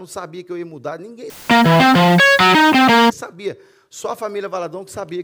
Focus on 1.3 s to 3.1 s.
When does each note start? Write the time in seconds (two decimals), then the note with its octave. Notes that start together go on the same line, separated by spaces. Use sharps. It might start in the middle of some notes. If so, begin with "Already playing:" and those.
1.51 A#3
1.66 E3
1.80 C4
1.95 F3
2.20 C#5
2.40 F#3
2.55 D#4
2.74 C4
2.89 A#3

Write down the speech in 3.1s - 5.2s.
sabia. Só a família Valadão que sabia